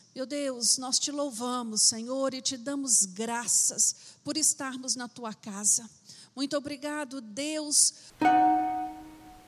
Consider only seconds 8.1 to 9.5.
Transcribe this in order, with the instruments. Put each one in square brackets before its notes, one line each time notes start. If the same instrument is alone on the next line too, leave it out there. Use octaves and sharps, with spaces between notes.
[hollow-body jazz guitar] D#4 F#5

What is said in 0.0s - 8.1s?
Meu Deus, nós te louvamos, Senhor, e te damos graças por estarmos na tua casa. Muito obrigado, Deus,